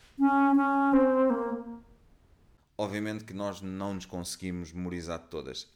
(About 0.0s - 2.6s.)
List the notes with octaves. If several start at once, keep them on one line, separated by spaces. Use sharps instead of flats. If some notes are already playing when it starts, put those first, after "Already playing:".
C#4
C#4
C4
A#3